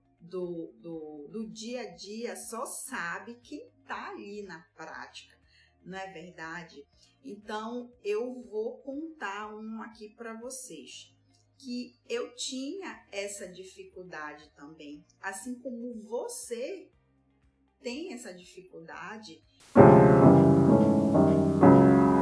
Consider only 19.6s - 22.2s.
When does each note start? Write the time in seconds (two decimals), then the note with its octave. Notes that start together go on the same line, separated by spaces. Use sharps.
19.75 D2 C3 F3 G#3 C#4
20.22 F#2 C#3 E3 G3
20.68 G#2 E3 A3 C#4
21.14 F#2 D#3 G3
21.61 C#2 C#3 F#3